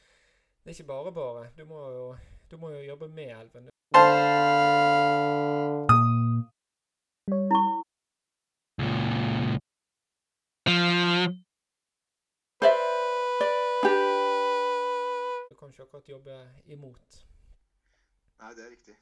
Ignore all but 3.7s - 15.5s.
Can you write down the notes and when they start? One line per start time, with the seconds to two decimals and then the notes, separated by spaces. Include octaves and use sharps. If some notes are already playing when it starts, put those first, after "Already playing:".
3.94 D3 C5 F5 A5 B5 C6
5.89 A#2 D#6
7.28 G3 C#5
7.51 E4 C#6
8.79 C#2 A#2
10.68 F3
12.62 B4 C5 D5 E5
13.41 D5
13.83 D4 G4